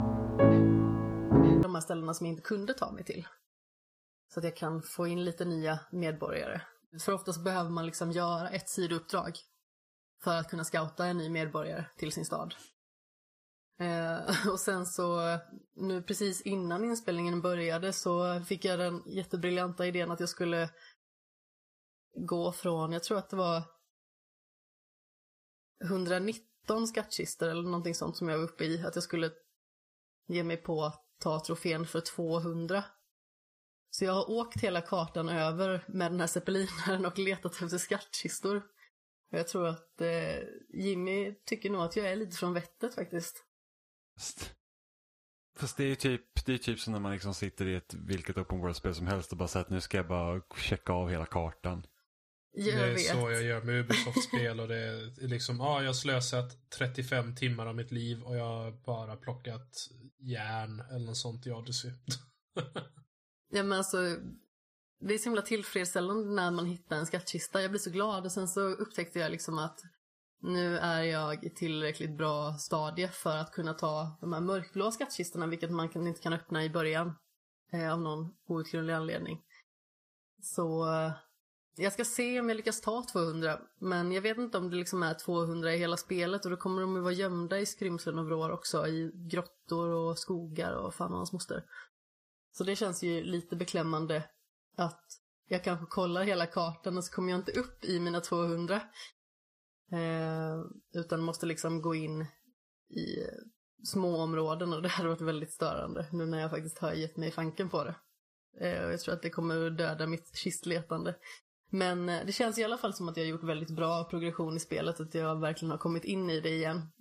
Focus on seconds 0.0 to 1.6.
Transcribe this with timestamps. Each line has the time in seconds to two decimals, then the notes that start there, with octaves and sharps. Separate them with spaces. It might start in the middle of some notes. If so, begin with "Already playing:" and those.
Already playing: B1 A2
0.39 A1 A2 E3 C#5
1.31 D2 C#3 E3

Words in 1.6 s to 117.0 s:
de här ställena som jag inte kunde ta mig till. Så att jag kan få in lite nya medborgare. För oftast behöver man liksom göra ett sidouppdrag för att kunna scouta en ny medborgare till sin stad. Eh, och sen så, nu precis innan inspelningen började så fick jag den jättebriljanta idén att jag skulle gå från, jag tror att det var 119 skattkistor eller någonting sånt som jag var uppe i, att jag skulle ge mig på att ta trofén för 200. Så jag har åkt hela kartan över med den här zeppelinaren och letat efter skattkistor. Och jag tror att eh, Jimmy tycker nog att jag är lite från vettet faktiskt. Fast, fast det är ju typ, det är typ som när man liksom sitter i ett vilket open world-spel som helst och bara säger att nu ska jag bara checka av hela kartan. Jag det är vet. så jag gör med Ubisoft-spel och det är liksom, ja, jag har slösat 35 timmar av mitt liv och jag har bara plockat järn eller något sånt i Odyssey. Ja men alltså, det är så himla tillfredsställande när man hittar en skattkista. Jag blir så glad och sen så upptäckte jag liksom att nu är jag i tillräckligt bra stadie för att kunna ta de här mörkblå skattkistorna, vilket man kan, inte kan öppna i början. Eh, av någon outgrundlig anledning. Så eh, jag ska se om jag lyckas ta 200, men jag vet inte om det liksom är 200 i hela spelet och då kommer de ju vara gömda i skrymslen och vrår också, i grottor och skogar och fan och hans moster. Så det känns ju lite beklämmande att jag kanske kollar hela kartan och så kommer jag inte upp i mina 200. Eh, utan måste liksom gå in i små områden och det hade varit väldigt störande nu när jag faktiskt har gett mig fanken på det. Eh, jag tror att det kommer döda mitt kistletande. Men eh, det känns i alla fall som att jag har gjort väldigt bra progression i spelet, att jag verkligen har kommit in i det igen.